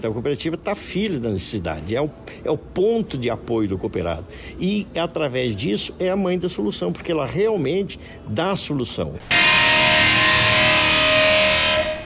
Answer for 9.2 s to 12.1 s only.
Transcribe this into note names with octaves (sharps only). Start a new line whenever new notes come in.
D#4 F4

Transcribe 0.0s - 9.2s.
Então a cooperativa está filha da necessidade, é o, é o ponto de apoio do cooperado. E através disso é a mãe da solução, porque ela realmente dá a solução.